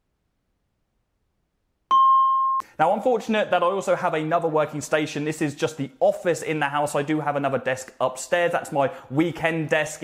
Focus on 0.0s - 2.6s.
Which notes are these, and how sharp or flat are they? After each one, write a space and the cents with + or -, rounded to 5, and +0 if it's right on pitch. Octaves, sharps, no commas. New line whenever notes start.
C6 +30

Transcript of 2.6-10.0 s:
Now, I'm fortunate that I also have another working station. This is just the office in the house. I do have another desk upstairs. That's my weekend desk.